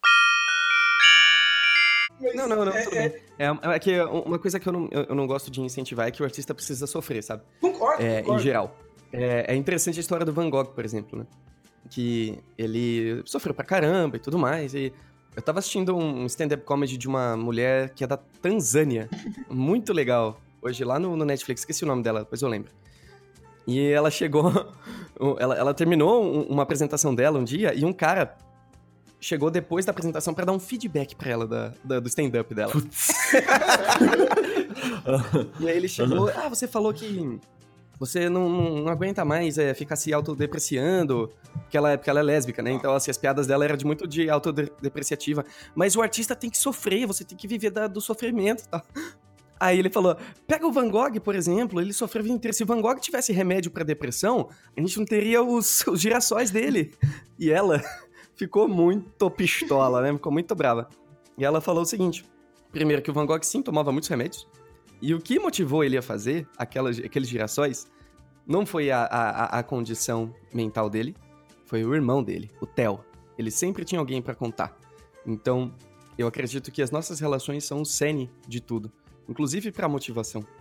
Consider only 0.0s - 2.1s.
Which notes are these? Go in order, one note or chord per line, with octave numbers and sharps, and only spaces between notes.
D6 F6 A#6 D#7 G7
F#6
D7
G#6 A6 C#7 D7 F7 F#7
D7
C7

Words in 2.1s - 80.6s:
mas não, não, não, é, tudo é... bem. É, é que uma coisa que eu não, eu não gosto de incentivar é que o artista precisa sofrer, sabe? Concordo. É, concordo. Em geral. É, é interessante a história do Van Gogh, por exemplo, né? Que ele sofreu pra caramba e tudo mais. E eu tava assistindo um stand-up comedy de uma mulher que é da Tanzânia. muito legal. Hoje lá no, no Netflix, esqueci o nome dela, depois eu lembro. E ela chegou. Ela, ela terminou uma apresentação dela um dia e um cara chegou depois da apresentação para dar um feedback para ela da, da, do stand-up dela. e aí ele chegou, ah, você falou que você não, não, não aguenta mais é, ficar se autodepreciando, porque ela, porque ela é lésbica, né? Então, assim, as piadas dela eram de muito de autodepreciativa. Mas o artista tem que sofrer, você tem que viver da, do sofrimento, tá? Aí ele falou: pega o Van Gogh, por exemplo, ele sofreu vida inteira. Se o Van Gogh tivesse remédio para depressão, a gente não teria os, os girassóis dele. E ela ficou muito pistola, né? Ficou muito brava. E ela falou o seguinte: primeiro, que o Van Gogh sim tomava muitos remédios. E o que motivou ele a fazer aquelas, aqueles girassóis não foi a, a, a condição mental dele, foi o irmão dele, o Theo. Ele sempre tinha alguém para contar. Então, eu acredito que as nossas relações são o cerne de tudo, inclusive para motivação,